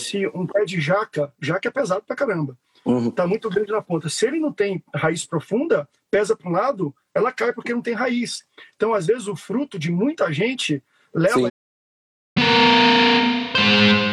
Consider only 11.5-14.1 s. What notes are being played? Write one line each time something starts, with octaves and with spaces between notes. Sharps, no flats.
B3 A#4
G#3 C5